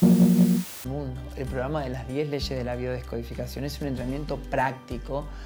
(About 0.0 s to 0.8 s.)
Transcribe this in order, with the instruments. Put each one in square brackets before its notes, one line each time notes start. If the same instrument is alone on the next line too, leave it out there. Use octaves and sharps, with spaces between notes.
[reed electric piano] F3 F#3 A#3